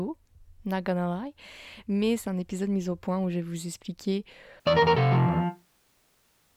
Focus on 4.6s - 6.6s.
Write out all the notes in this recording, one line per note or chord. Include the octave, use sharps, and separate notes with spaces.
E2 D5
A#4
E2
A#4
C3 A4
F3
E2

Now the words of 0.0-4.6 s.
hauts. Not. Mais c'est un épisode mis au point où je vais vous expliquer